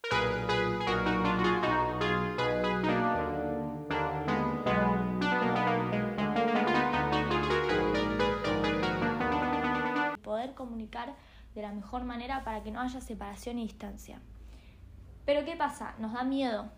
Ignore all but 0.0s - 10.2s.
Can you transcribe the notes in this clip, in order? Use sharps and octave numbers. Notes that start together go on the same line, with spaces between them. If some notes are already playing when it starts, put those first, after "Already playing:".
A#4
B1 A#2 G#4 B4
G#4 B4
G#4
B1 A#2 F#4 A#4
D#4 F#4
D4 F4
F#4
F4 G#4
B1 B2 D#4 F#4
F4 G#4
B1 B2 G#4 B4
G#4 B4
D#4
A#3 D4
D#2 D3
D#2 D3 A#3 D4
G#3 B3
B1 B2 G#3 B3
D4
B3
B1 B2 A#3
B3
A#3
G#3
D2 D3 G#3
A#3
A#3
G#3 B3
F4
B3 D#4
D2 D3 B3 D#4
D#4 F#4
F4 G#4
G#4
F#4 A#4
A#4
A#1 G#2 D#3 G#4 B4
A#4 D5
G#4 B4
A#1 G#2 D#3 A#4 D5
G#4 B4
F#4 A#4
A#3 D4
D#2 D#3 B3
D4
B3
D4
B3
D4
B3
D4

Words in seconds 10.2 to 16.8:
Poder comunicar de la mejor manera para que no haya separación y distancia. Pero ¿qué pasa? Nos da miedo.